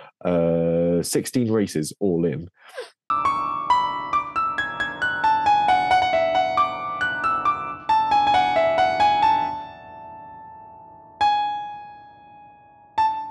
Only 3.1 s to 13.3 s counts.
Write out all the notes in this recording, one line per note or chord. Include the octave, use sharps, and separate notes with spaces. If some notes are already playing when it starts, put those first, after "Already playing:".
Already playing: D6 E6
C#6
B5
D6
E6
G#6
G#6
F#6
A5
G#5
F#5
F#5
F#5
E5
F#5
D6
F#6
E6
D6
A5
G#5
G#5
F#5
E5
F#5
G#5
A5
G#5
A5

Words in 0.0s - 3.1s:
uh, 16 races all in